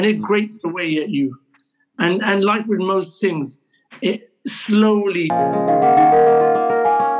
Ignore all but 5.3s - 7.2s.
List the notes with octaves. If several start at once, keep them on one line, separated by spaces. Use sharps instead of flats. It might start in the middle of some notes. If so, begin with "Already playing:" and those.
Already playing: A#2 F3 C#4 D#5 G#5
C#3
G#3
D#3 F5
A#3 F#5
D#3 F#5
D#4 A#4
A#3
F4
A#3
A#4
A#3 G#5
C#4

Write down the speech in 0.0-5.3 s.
it mm. grates away at you. And, and like with most things, it slowly,